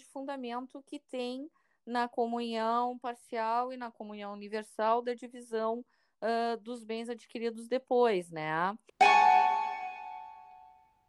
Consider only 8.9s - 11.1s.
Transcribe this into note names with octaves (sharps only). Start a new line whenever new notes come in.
F#5 G#5 A5 C#6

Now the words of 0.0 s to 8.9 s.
fundamento que tem na comunhão parcial e na comunhão universal da divisão uh, dos bens adquiridos depois, né?